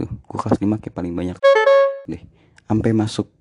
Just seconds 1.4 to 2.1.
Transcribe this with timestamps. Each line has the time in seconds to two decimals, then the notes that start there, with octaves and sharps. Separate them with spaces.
1.44 C#5
1.55 A4
1.66 C#5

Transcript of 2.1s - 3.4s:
deh. Sampai masuk